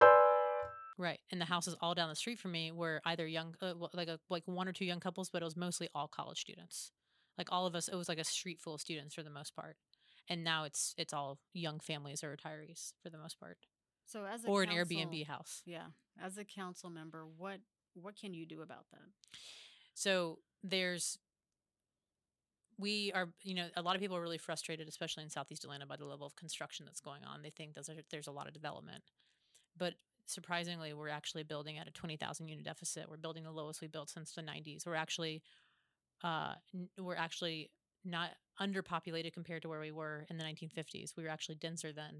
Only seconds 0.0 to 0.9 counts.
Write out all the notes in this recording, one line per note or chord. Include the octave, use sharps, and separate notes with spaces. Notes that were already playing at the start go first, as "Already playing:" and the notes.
B4 D5 G#5 C6 E6 G6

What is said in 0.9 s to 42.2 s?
right and the houses all down the street from me were either young uh, like a, like one or two young couples but it was mostly all college students. Like all of us it was like a street full of students for the most part. And now it's it's all young families or retirees for the most part. So as a or an airbnb house. Yeah, as a council member, what what can you do about that? so there's we are you know a lot of people are really frustrated especially in southeast atlanta by the level of construction that's going on. They think there's a, there's a lot of development. But surprisingly we're actually building at a 20000 unit deficit. We're building the lowest we built since the 90s we're actually uh we're actually not underpopulated compared to where we were in the 1950s we were actually denser then